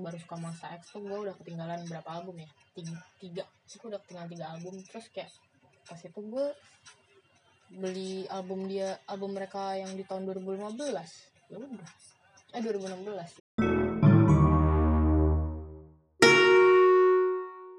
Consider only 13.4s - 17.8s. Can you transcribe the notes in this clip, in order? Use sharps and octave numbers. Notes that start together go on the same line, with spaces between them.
E1 A3 F#4
A2 D3 D#3 G3
D#2 B5 C#6 D6
F#4 A#4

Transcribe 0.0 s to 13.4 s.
baru suka masa X tuh gue udah ketinggalan berapa album ya? Tiga, tiga. Gue udah ketinggalan tiga album. Terus kayak pas itu gue beli album dia album mereka yang di tahun 2015 ya udah. Eh 2016